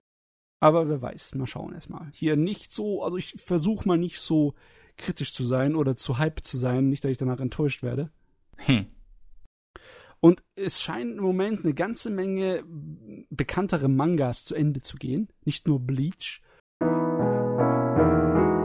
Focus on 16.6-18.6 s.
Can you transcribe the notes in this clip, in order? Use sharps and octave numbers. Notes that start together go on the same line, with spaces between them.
E3 B3 D#4
B2 G#3 B3
B2 A#3 C#4 E4
E2 D#3 A#3 E4
E3 G#3 D#4 F#4